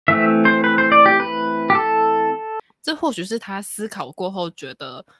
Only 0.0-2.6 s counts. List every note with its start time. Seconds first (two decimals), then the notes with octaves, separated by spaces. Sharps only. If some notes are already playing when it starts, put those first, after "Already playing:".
0.08 E3 A3 C4 E5
0.45 C5
0.64 B4
0.78 C5
0.92 D5
1.06 G4
1.20 B4
1.70 G4
1.75 A4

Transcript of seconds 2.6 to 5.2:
这或许是他思考过后觉得